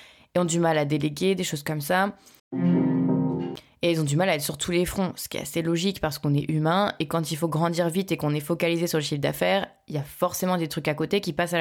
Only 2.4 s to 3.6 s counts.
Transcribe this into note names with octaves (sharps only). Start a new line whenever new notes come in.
C3 F3
D#3 G3 C4 D#4
C3
D#3 G3 C4 D#4
F3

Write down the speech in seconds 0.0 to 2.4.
et ont du mal à déléguer, des choses comme ça.